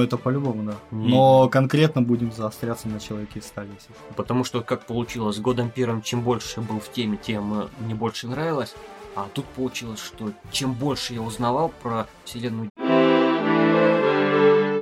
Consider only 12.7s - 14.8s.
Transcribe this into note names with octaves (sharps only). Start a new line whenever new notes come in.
E3 C4 E4 G4
E3 A3 D4
C5
D3 G3 D4
A4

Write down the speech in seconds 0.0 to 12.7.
это по-любому, да. Не... Но конкретно будем заостряться на Человеке из стали. Если Потому что, как получилось, годом первым, чем больше был в теме, тем мне больше нравилось. А тут получилось, что чем больше я узнавал про вселенную